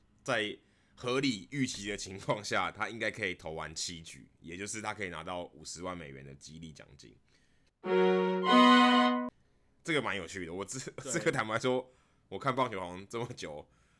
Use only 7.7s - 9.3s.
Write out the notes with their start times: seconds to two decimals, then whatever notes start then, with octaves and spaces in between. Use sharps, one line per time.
7.87 F#3 A#4
8.46 B3 D#5 F#5 B5 C6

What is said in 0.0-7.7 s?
在合理预期的情况下，他应该可以投完七局，也就是他可以拿到五十万美元的激励奖金。